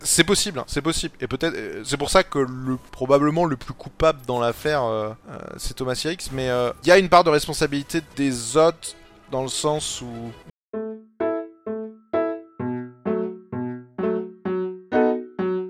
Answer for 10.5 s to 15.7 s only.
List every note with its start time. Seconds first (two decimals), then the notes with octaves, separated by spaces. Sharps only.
10.73 A3
11.20 E4 A4 E5
11.66 A3
12.13 E4 A4 E5
12.59 B2
13.05 F#3 A3
13.52 B2
13.98 F#3 A3
14.45 F#3
14.92 B3 D#4 F#4 A4
15.39 F#3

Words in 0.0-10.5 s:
C'est possible, hein, c'est possible. Et peut-être, euh, c'est pour ça que le probablement le plus coupable dans l'affaire, euh, euh, c'est Thomas Sirix. Mais il y a une part de responsabilité des autres dans le sens où